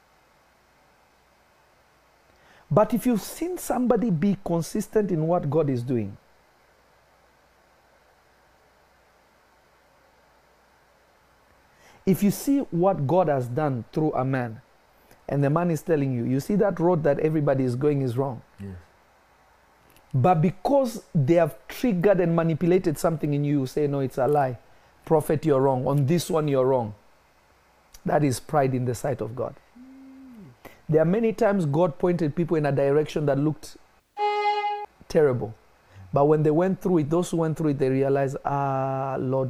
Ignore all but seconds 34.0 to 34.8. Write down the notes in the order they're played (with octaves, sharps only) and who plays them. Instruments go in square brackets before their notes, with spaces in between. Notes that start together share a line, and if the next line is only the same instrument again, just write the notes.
[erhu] G#4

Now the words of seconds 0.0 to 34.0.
But if you've seen somebody be consistent in what God is doing, if you see what God has done through a man, and the man is telling you, you see that road that everybody is going is wrong. Yes. But because they have triggered and manipulated something in you, you say, no, it's a lie. Prophet, you're wrong. On this one, you're wrong. That is pride in the sight of God. There are many times God pointed people in a direction that looked